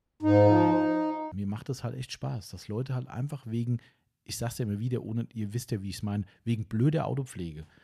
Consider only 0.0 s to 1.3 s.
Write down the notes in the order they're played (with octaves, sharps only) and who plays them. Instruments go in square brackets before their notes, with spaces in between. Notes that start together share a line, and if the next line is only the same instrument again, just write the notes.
[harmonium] G#2 D#4
F3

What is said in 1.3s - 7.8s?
Mir macht das halt echt Spaß, dass Leute halt einfach wegen, ich sag's ja immer wieder, ohne, ihr wisst ja, wie ich es meine, wegen blöder Autopflege.